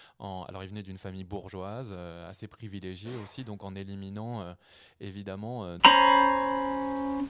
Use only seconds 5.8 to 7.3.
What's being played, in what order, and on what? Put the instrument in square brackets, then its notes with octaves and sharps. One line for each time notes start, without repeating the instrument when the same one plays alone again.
[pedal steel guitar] C#4 C5 A#5 B5